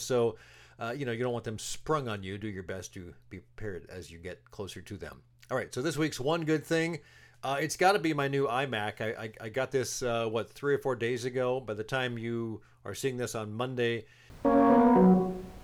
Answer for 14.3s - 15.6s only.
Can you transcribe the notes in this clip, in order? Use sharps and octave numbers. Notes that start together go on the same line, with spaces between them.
A#3 C#4
B3
F#3